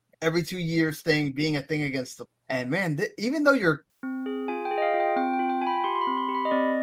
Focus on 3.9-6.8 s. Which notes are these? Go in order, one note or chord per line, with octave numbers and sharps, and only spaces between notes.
C4
G#4
F4 G#5
G5
G#4
D#5
F5
F4
G5
C4 G5
G5
F4
G5
F4 G#5
B5
B5
G4 C6
C6
B5
C4
C6
G4
B5
D#5
C4 D5